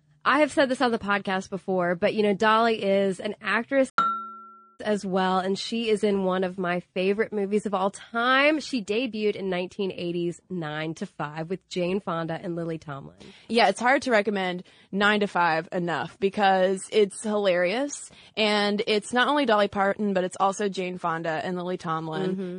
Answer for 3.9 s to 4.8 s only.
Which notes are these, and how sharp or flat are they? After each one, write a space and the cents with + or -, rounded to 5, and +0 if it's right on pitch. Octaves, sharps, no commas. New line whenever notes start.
E6 +45